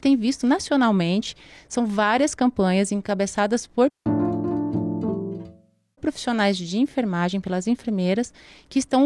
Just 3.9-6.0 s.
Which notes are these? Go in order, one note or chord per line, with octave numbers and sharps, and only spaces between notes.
A2 F3 D4
F4
D4
F4
D4
A2 F3 D4
A3
G3